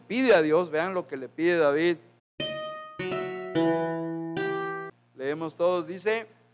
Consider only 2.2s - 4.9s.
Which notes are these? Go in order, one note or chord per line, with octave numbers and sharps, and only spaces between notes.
D#5
F#3
E5
E3
G4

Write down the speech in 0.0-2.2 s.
pide a Dios, vean lo que le pide David,